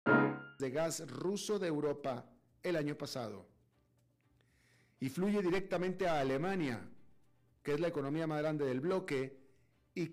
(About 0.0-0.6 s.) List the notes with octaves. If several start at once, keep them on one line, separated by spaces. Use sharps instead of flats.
C#2 C#3 G#3 B3 D#4 F6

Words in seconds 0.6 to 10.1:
de gas ruso de Europa el año pasado. Y fluye directamente a Alemania, que es la economía más grande del bloque y